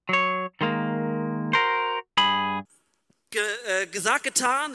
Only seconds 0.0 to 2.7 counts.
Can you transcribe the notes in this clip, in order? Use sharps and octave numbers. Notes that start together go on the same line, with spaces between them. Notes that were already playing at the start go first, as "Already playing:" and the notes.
F#3 C#5
D#3 G#3 A#3
F#4 A#4 C5
G2 G#4 B5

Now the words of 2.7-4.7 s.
Ge, äh, gesagt, getan.